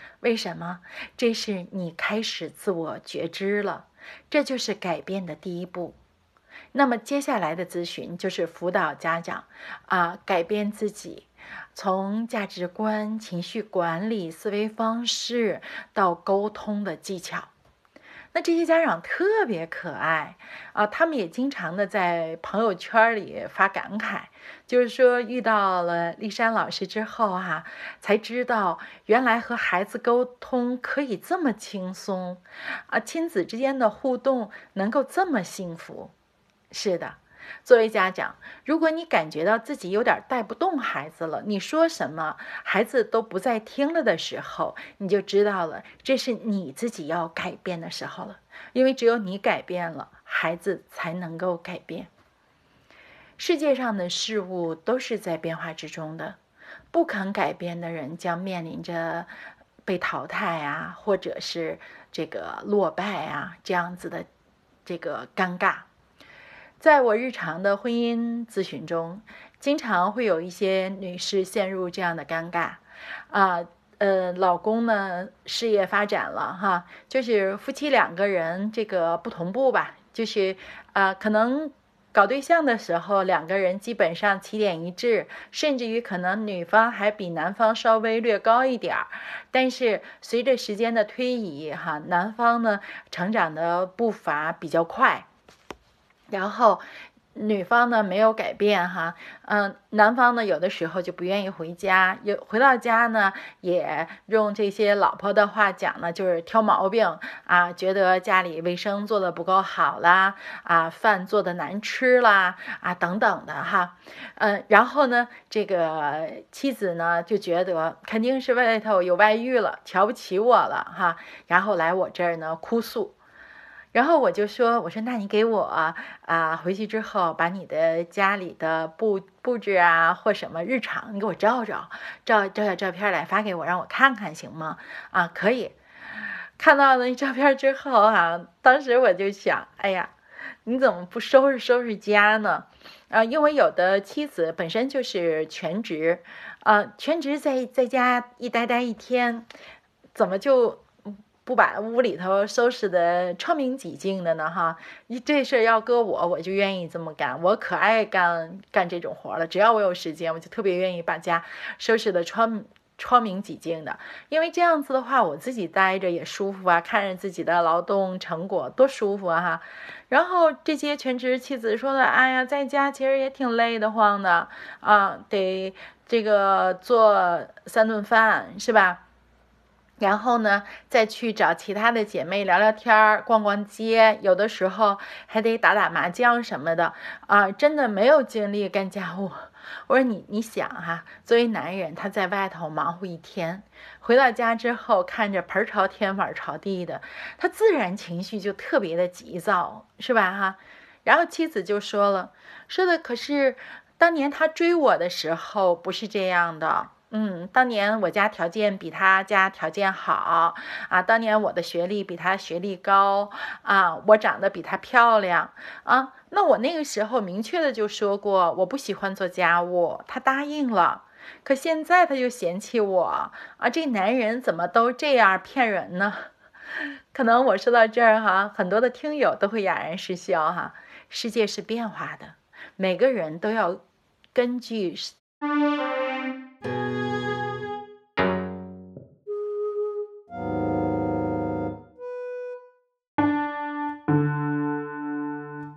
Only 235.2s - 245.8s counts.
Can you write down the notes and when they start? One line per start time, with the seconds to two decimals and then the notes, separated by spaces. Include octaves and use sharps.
235.41 D4
235.77 C4
236.64 B2 G#4
238.17 F#2 F#3 G3 C#4 G#4 A#4
239.27 G#4
240.30 D#2 G#2 F#3 B3 F5
241.98 B4
243.18 D4
244.08 D3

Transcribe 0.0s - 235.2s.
为什么？这是你开始自我觉知了，这就是改变的第一步。那么接下来的咨询就是辅导家长啊，改变自己，从价值观、情绪管理、思维方式到沟通的技巧。那这些家长特别可爱啊，他们也经常的在朋友圈里发感慨，就是说遇到了丽珊老师之后哈，才知道原来和孩子沟通可以这么轻松啊，亲子之间的互动能够这么幸福。是的。作为家长，如果你感觉到自己有点带不动孩子了，你说什么孩子都不再听了的时候，你就知道了，这是你自己要改变的时候了。因为只有你改变了，孩子才能够改变。世界上的事物都是在变化之中的，不肯改变的人将面临着被淘汰啊，或者是这个落败啊这样子的这个尴尬。在我日常的婚姻咨询中，经常会有一些女士陷入这样的尴尬啊。呃，老公呢，事业发展了哈，就是夫妻两个人这个不同步吧，就是啊，可能搞对象的时候，两个人基本上起点一致，甚至于可能女方还比男方稍微略高一点儿，但是随着时间的推移哈，男方呢成长的步伐比较快，然后。女方呢没有改变哈，嗯，男方呢有的时候就不愿意回家，有回到家呢也用这些老婆的话讲呢，就是挑毛病啊，觉得家里卫生做的不够好啦，啊，饭做的难吃啦，啊，等等的哈，嗯，然后呢，这个妻子呢就觉得肯定是外头有外遇了，瞧不起我了哈，然后来我这儿呢哭诉。然后我就说：“我说，那你给我啊，回去之后把你的家里的布布置啊，或什么日常，你给我照照，照照下照片来发给我，让我看看，行吗？啊，可以。看到那照片之后啊，当时我就想，哎呀，你怎么不收拾收拾家呢？啊，因为有的妻子本身就是全职，啊，全职在在家一待待一天，怎么就？”不把屋里头收拾的窗明几净的呢？哈，你这事儿要搁我，我就愿意这么干。我可爱干干这种活了，只要我有时间，我就特别愿意把家收拾的窗窗明几净的。因为这样子的话，我自己待着也舒服啊，看着自己的劳动成果多舒服啊！哈。然后这些全职妻子说的，哎呀，在家其实也挺累得慌的啊，得这个做三顿饭，是吧？然后呢，再去找其他的姐妹聊聊天儿、逛逛街，有的时候还得打打麻将什么的啊，真的没有精力干家务。我说你，你想哈，作为男人，他在外头忙活一天，回到家之后，看着盆朝天、碗朝地的，他自然情绪就特别的急躁，是吧哈？然后妻子就说了，说的可是当年他追我的时候不是这样的。嗯，当年我家条件比他家条件好啊，当年我的学历比他学历高啊，我长得比他漂亮啊，那我那个时候明确的就说过我不喜欢做家务，他答应了，可现在他就嫌弃我啊，这男人怎么都这样骗人呢？可能我说到这儿哈，很多的听友都会哑然失笑哈，世界是变化的，每个人都要根据。